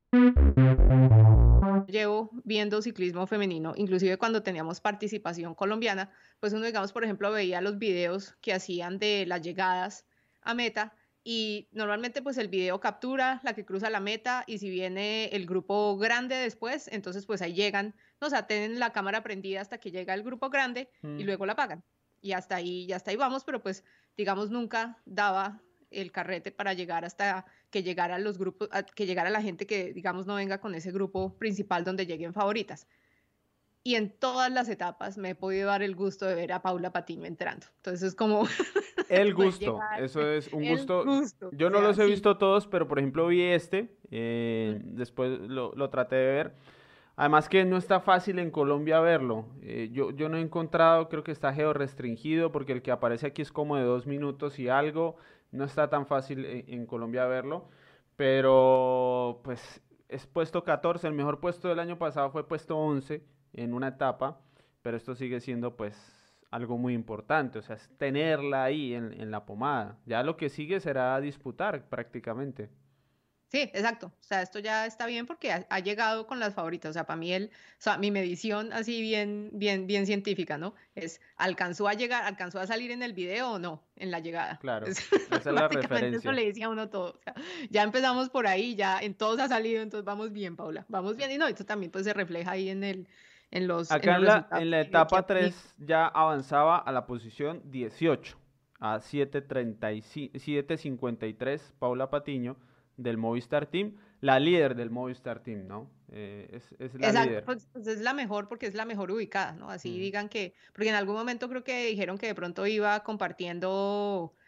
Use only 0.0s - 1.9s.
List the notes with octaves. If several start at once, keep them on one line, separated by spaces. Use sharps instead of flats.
B3
C#2
C3
F#1
C3
A2
A#1
G3